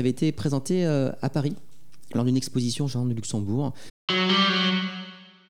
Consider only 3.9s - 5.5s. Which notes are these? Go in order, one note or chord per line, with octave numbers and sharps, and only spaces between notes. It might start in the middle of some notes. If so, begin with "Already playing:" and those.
F#3
G3
F#3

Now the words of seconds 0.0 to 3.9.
avait été présenté à Paris lors d'une exposition Jardin de Luxembourg.